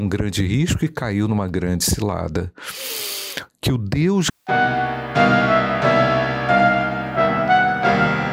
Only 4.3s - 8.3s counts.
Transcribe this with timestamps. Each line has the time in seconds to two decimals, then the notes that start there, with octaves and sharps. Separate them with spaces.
4.48 C2 B2 G3 A#3 D#4 F#5
5.15 C2 B2 G3 A#3 D#4 F5
5.48 E5
5.82 C2 B2 G3 A#3 D#4 E5
6.49 C2 B2 G3 A#3 D#4 F5
7.17 F1 D#2 D#3 G3 B3 E5
7.49 F#5
7.83 F1 D#2 D#3 G3 B3 F5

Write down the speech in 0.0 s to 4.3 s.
um grande risco e caiu numa grande cilada. Que o Deus